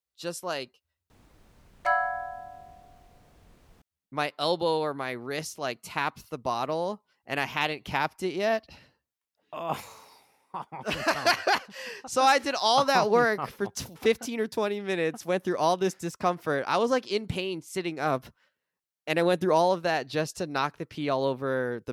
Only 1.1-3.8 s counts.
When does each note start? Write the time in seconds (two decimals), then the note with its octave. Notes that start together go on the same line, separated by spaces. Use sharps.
1.85 D5 F5 F#5 B5 E6 G#6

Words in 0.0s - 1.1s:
just like